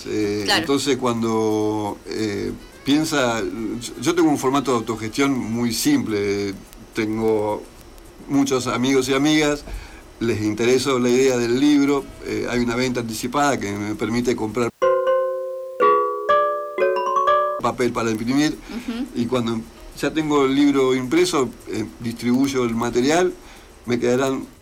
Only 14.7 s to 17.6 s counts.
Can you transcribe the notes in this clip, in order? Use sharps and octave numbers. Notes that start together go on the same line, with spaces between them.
F#4 B4 C5 C6
C5 C6
F4 G#4 B4
D5 D6
F#4 A4 C#5
B5
C6
C#6
D5 D6